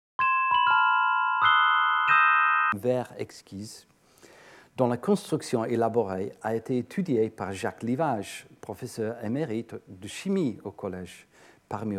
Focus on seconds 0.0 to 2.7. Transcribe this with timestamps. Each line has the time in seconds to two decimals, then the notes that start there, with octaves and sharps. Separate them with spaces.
0.19 C6 G#6 E7
0.51 B5 F#7
0.67 A5 F6
1.42 D#6 E6 F#6 C7 G7
2.08 D#6 E6 G6 A#6 D#7 E7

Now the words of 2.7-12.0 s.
verre exquise, dont la construction élaborée a été étudiée par Jacques Livage, professeur émérite de chimie au collège, parmi